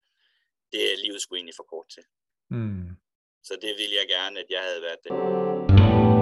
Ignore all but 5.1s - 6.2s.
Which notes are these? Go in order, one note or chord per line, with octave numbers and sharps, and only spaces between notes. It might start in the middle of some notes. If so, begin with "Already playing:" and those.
Already playing: D3 F#3 C4 G4
G2
A2 E3 B3 D4 G4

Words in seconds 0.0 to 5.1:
det er livet sgu egentlig for kort til. Mm. Så det ville jeg gerne, at jeg havde været...